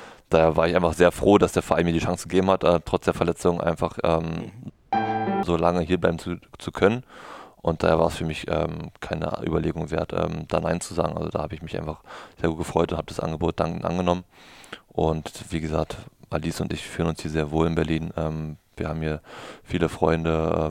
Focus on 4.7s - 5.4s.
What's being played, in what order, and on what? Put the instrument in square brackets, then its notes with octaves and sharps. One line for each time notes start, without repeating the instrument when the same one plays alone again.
[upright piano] A2 [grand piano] G5
[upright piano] G3